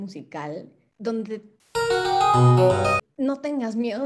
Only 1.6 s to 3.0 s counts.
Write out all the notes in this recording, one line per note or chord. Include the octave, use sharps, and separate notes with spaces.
A#4
F#4
G4
G#4
B2
F#3
G2
D#5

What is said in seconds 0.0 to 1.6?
musical, donde